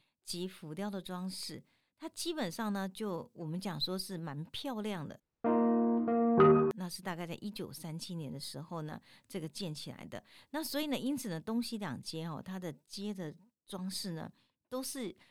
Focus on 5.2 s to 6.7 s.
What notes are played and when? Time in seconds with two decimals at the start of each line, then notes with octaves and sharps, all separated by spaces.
5.44 A#3 D#4 F4
6.08 A#3
6.37 D#2 G4 D#6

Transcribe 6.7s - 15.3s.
那是大概在一九三七年的时候呢，这个建起来的。那所以呢，因此呢，东西两街哦，它的街的装饰呢，都是